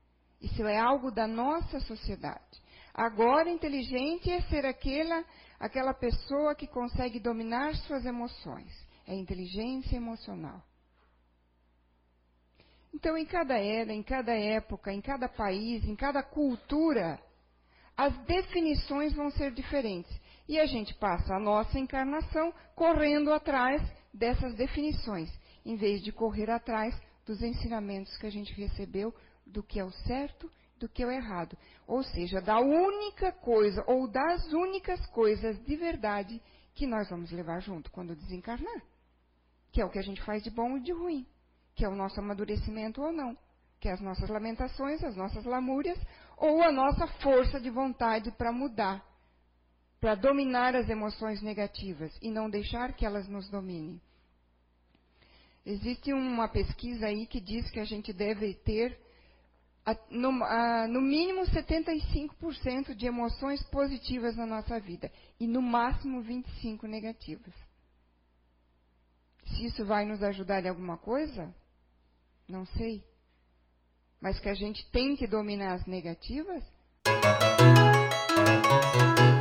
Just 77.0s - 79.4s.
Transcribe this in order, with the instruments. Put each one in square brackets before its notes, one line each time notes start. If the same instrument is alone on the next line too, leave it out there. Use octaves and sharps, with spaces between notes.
[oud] A2 [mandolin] G#4
[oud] G#2 [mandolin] C#5
[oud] A2 [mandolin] E5
[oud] B2 [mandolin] E4
[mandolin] G#4
C#5
E5
E4
[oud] G#2
[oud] A2 [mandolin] G#4
[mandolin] C#5
[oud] C#3
[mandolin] E5
[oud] B2
[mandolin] E4
[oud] B2 D3 [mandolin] G#4